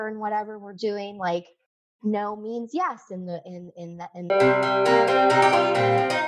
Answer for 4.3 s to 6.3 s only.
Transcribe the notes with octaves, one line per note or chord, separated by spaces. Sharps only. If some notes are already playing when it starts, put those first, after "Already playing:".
Already playing: G3
C3
G3
C3 A#3
G3 C4
C3 D#4
G4
G3 F4
A#2 C4
F3
D#4